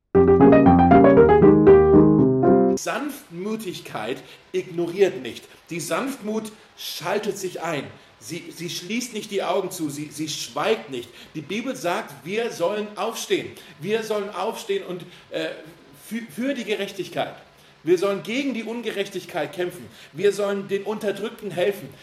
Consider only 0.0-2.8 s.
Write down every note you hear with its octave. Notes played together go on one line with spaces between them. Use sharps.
F2 G4
G4
C#3 G3 A#3 G#4
D#5
F2 G5
G5
C#3 G3 A#3 F5
C#5
D#2 A#4
G#4
D#3 G#3 D#4 G4
D#2 G4
D#3 G#3 D#4
C3
G3 C4 F4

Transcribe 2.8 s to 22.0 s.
Sanftmutigkeit ignoriert nicht. Die Sanftmut schaltet sich ein. Sie, sie schließt nicht die Augen zu, sie, sie schweigt nicht. Die Bibel sagt, wir sollen aufstehen. Wir sollen aufstehen und äh, für, für die Gerechtigkeit. Wir sollen gegen die Ungerechtigkeit kämpfen. Wir sollen den Unterdrückten helfen.